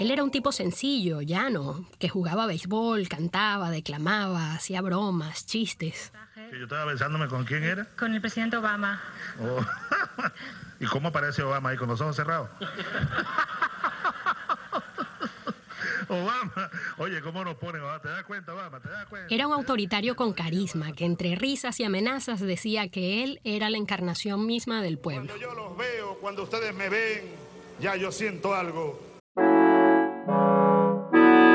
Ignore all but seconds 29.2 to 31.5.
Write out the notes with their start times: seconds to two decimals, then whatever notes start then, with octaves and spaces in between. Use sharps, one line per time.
29.36 A2 F#3 A#3 C#4 E4
30.25 C#3 E3 G3
31.12 D3 F#3 B3 E4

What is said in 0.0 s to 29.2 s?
Él era un tipo sencillo, llano, que jugaba béisbol, cantaba, declamaba, hacía bromas, chistes. Yo estaba besándome con quién era. Con el presidente Obama. Oh. ¿Y cómo aparece Obama ahí con los ojos cerrados? Obama, oye, ¿cómo nos ponen? ¿Te das cuenta, Obama? ¿Te das cuenta? Era un autoritario con carisma que entre risas y amenazas decía que él era la encarnación misma del pueblo. Cuando yo los veo, cuando ustedes me ven, ya yo siento algo